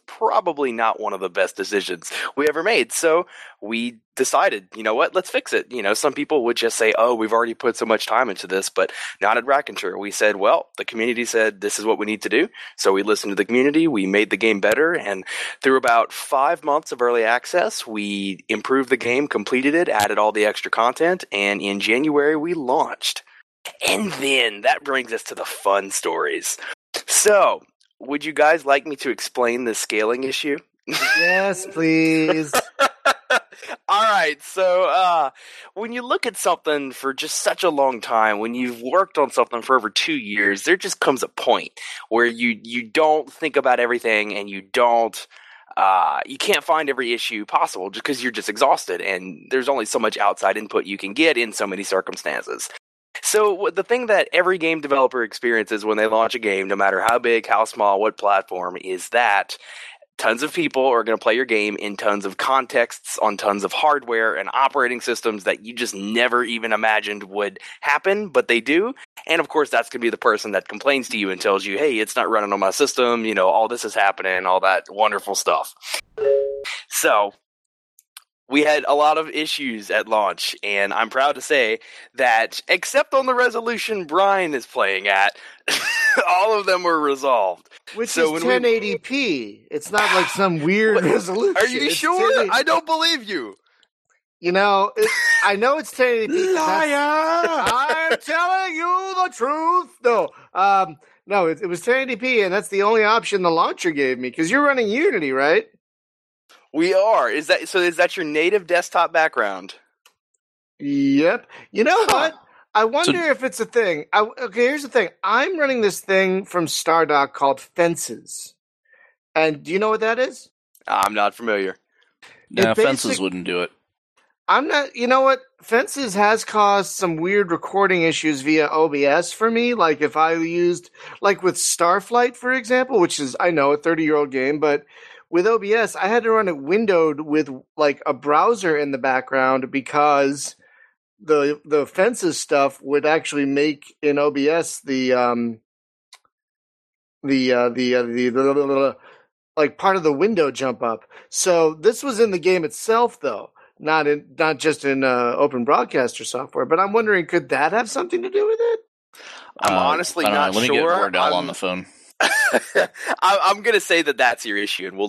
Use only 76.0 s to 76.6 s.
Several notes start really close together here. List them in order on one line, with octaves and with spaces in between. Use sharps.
A4 G#4 C#5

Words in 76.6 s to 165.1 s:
So, we had a lot of issues at launch, and I'm proud to say that, except on the resolution Brian is playing at, all of them were resolved. Which So is when 1080p. It's not like some weird resolution. Are you It's sure? 1080 I don't believe you. You know, it, I know it's 1080p. 'cause that's- I'm telling you the truth. No, um, no, it, it was 1080p, and that's the only option the launcher gave me. Because you're running Unity, right? We are. Is that so? Is that your native desktop background? Yep. You know what? I wonder if it's a thing. I, okay, here's the thing. I'm running this thing from Stardock called Fences, and do you know what that is? I'm not familiar. Nah, fences wouldn't do it. I'm not. You know what? Fences has caused some weird recording issues via OBS for me. Like if I used, like with Starflight, for example, which is I know a 30 year old game, but with OBS, I had to run it windowed with like a browser in the background because the the fences stuff would actually make in OBS the um the uh, the, uh, the the like part of the window jump up. So this was in the game itself, though not in not just in uh, open broadcaster software. But I'm wondering, could that have something to do with it? I'm Uh, honestly don't not know. Let sure. me get Wardell I'm, on the phone. I'm going to say that that's your issue, and we'll